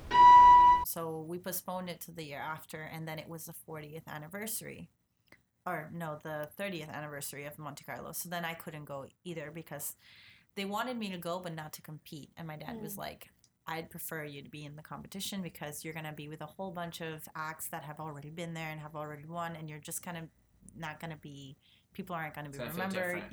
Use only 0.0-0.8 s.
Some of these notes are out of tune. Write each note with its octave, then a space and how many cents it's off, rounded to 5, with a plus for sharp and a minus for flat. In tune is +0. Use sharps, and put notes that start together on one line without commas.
B5 -10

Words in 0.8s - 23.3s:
So we postponed it to the year after, and then it was the 40th anniversary or no, the 30th anniversary of Monte Carlo. So then I couldn't go either because they wanted me to go, but not to compete. And my dad was like, I'd prefer you to be in the competition because you're going to be with a whole bunch of acts that have already been there and have already won. And you're just kind of not going to be, people aren't going to be It's gonna remembered.